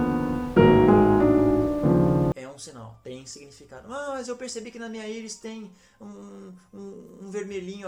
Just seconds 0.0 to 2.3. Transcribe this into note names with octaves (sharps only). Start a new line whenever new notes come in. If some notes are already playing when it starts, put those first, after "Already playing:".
Already playing: D#2 D3 F3 A#3 B3
A1 G#2 D#3 F#3 A#3 A#4
G#3 G#4
D4
D#2 C#3 F3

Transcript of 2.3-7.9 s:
É um sinal, tem significado. Ah, mas eu percebi que na minha íris tem um, um, um vermelhinho